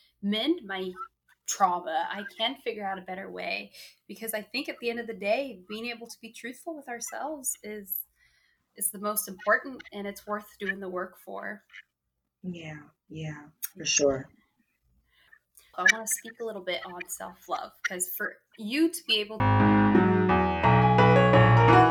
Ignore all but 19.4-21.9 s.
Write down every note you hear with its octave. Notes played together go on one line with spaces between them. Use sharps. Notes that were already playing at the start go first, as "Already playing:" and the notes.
Already playing: G#1
G#2
F#3
E2
B1 A#5
G#5
B1 B4
C#5
A#1 C#5
A#4
E3 F#4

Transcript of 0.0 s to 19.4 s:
mend my trauma. I can't figure out a better way because I think at the end of the day, being able to be truthful with ourselves is is the most important and it's worth doing the work for. Yeah, yeah, for sure. I want to speak a little bit on self-love because for you to be able